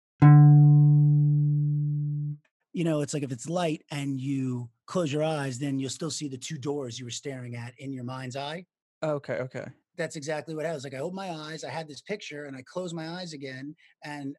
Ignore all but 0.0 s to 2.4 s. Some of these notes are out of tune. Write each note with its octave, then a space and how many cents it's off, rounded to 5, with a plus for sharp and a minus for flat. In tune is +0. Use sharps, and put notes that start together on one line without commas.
D3 +5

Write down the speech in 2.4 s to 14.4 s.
you know, it's like if it's light and you close your eyes, then you'll still see the two doors you were staring at in your mind's eye. Okay. Okay that's exactly what I was like. I opened my eyes, I had this picture, and I closed my eyes again, and